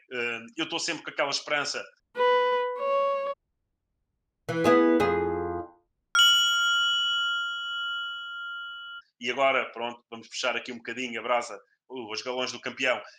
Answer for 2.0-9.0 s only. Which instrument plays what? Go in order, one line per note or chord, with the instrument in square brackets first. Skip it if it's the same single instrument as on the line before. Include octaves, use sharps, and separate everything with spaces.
[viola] B4
C#5
[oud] E3
B3 E4 G#4
F2 G#4
[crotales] F6 F#7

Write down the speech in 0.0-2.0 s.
Uh, eu estou sempre com aquela esperança,